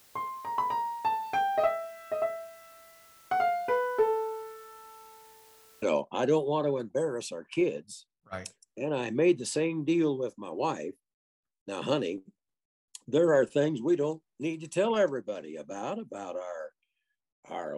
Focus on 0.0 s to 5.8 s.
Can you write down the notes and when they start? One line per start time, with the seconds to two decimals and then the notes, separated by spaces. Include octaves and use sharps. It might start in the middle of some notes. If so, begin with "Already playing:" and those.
0.15 C6
0.45 A#5
0.58 B5
0.70 A#5
1.05 A5
1.33 G5
1.58 D#5
1.63 E5
2.12 D#5
2.22 E5
3.31 F#5
3.40 F5
3.68 B4
3.98 A4